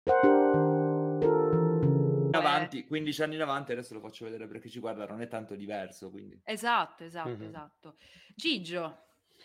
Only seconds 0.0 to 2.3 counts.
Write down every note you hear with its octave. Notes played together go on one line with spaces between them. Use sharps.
A#4 C5 F#5
D4 G4 A#4
D#3
F4 A4 A#4
E3
C#3